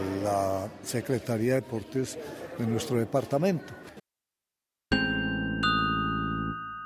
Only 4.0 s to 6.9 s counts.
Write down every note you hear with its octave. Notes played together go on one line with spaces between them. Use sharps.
A1 G#3 C4 G6 F7
D#6 F#6 F7